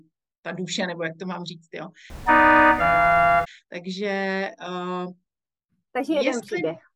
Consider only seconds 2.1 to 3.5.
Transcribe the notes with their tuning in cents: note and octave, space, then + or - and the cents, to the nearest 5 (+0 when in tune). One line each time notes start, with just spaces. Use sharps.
B3 +0 D#4 +0 D5 +0
E3 +5 F5 -20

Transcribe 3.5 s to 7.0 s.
Takže... Uh, Takže jeden jestli, příběh.